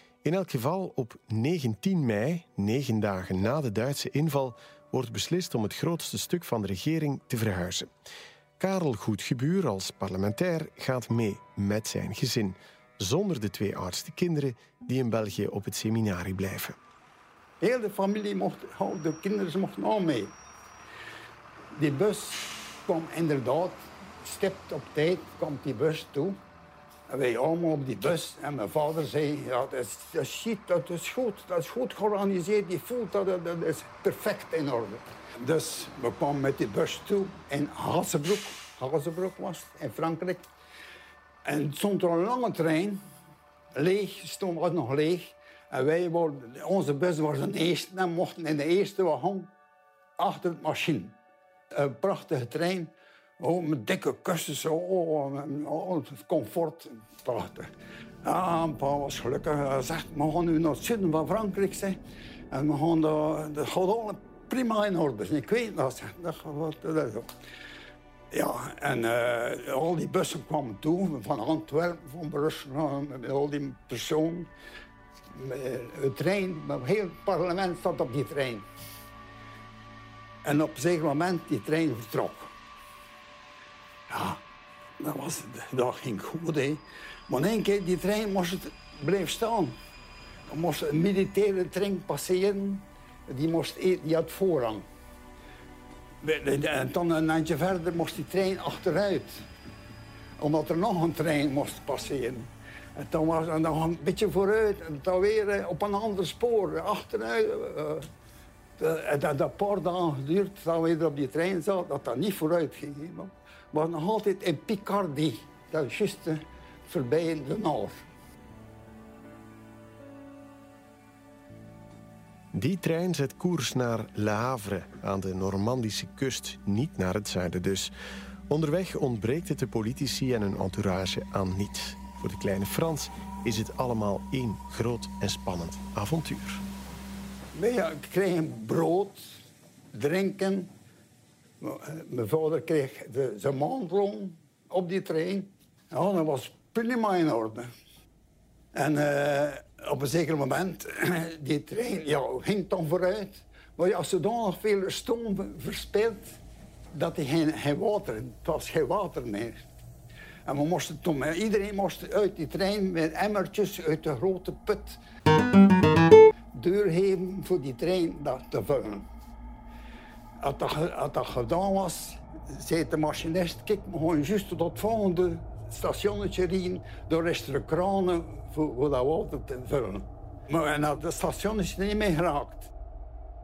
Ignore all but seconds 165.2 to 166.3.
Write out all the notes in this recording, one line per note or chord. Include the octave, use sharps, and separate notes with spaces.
D#3
B3
G3
F#3
D#3
E3
A4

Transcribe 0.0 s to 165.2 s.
In elk geval op 19 mei, negen dagen na de Duitse inval, wordt beslist om het grootste stuk van de regering te verhuizen. Karel Goedgebuur als parlementair gaat mee met zijn gezin, zonder de twee oudste kinderen die in België op het seminarie blijven. Heel de familie mocht, de kinderen mochten al mee. Die bus kwam inderdaad, stipt op tijd, kwam die bus toe. En wij allemaal op die bus. En mijn vader zei, ja, dat is, dat is, dat is goed, dat is goed georganiseerd. Je voelt dat, dat is perfect in orde. Dus we kwamen met die bus toe in Hazebroek. Hazebroek was in Frankrijk. En het stond er een lange trein. Leeg, stond was nog leeg. En wij worden, onze bus was de eerste en mochten in de eerste wagon achter het machine. Een prachtige trein. Oh, met dikke kussens, oh, oh, comfort, prachtig. Ja, pa gelukkig. Hij zegt, we gaan nu naar het zuiden van Frankrijk. Zeg. En we gaan de, de, prima in orde. Ik weet dat. dat, dat ja, en uh, al die bussen kwamen toe, van Antwerpen, van Brussel, met al die personen. De trein, het hele parlement zat op die trein. En op een zeker moment die trein vertrok. Ja, dat, was, dat ging goed, hè. Maar één keer, die trein moest blijven staan. Er moest een militaire trein passeren die, moest, e- die had voorrang. En dan een eindje verder moest die trein achteruit. omdat er nog een trein moest passeren. En dan was en dan een beetje vooruit en dan weer eh, op een ander spoor, achteruit. En dat een paar dagen geduurd dat we weer op die trein zaten, dat dat niet vooruit ging. Waren nog altijd in Picardie, dat is juist voorbij de Noord. Die trein zet koers naar Le Havre aan de Normandische kust, niet naar het zuiden dus. Onderweg ontbreekt het de politici en hun entourage aan niets. Voor de kleine Frans is het allemaal één groot en spannend avontuur. Wij kregen brood, drinken. Mijn vader kreeg de, zijn maandloon op die trein. Ja, dat was prima in orde. En uh, op een zeker moment, die trein ja, ging dan vooruit. Maar ja, zodanig veel stoom verspild dat hij geen, geen water, het was geen water meer. En we moesten toen, iedereen moest uit die trein met emmertjes uit de grote put